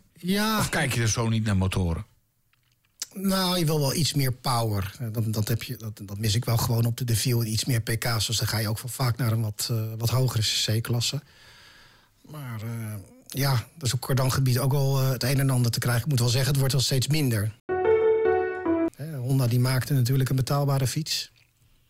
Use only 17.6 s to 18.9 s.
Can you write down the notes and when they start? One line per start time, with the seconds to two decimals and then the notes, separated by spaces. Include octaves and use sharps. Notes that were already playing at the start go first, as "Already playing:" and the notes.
17.69 F#4
17.85 A4
18.01 A4
18.25 F#4
18.65 E4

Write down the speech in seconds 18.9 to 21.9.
Hè, Honda die maakte natuurlijk een betaalbare fiets.